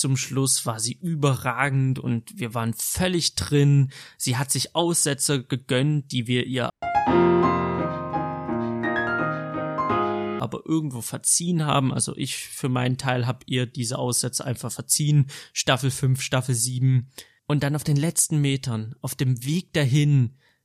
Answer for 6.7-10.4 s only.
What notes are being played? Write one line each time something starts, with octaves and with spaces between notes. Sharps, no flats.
F5
G#5
F2 C3 F3 A#3 F4 A#5
F2 C3 F3 A#3 F4 C6
D#3 C4 D#4
D#3 C4 D#4 G#5
A#2 A#3 D#4
A#2 A#3 D#4 A#6
G#6
F6
D#3 C4 D#4 D#6
D#3 C4 D#4
C6
G#2 G#3 F4 D#6